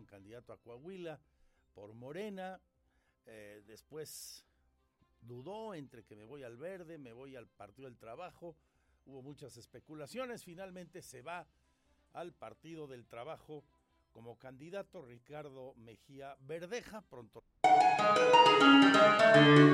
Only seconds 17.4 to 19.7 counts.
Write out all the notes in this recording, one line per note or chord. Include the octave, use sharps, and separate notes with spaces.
F#5
G#5
G#3
B4
A#5
G#4
C#4
G3
G#3
A3
D3
F#4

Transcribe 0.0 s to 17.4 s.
candidato a Coahuila por Morena, eh, después dudó entre que me voy al verde, me voy al Partido del Trabajo, hubo muchas especulaciones, finalmente se va al Partido del Trabajo como candidato Ricardo Mejía Verdeja, pronto